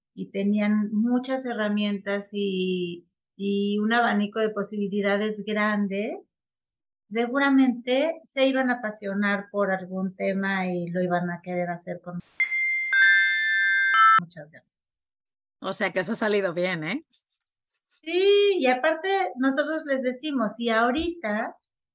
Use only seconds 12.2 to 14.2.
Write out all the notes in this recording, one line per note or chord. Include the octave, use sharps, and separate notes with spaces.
C7
G6
A6
E6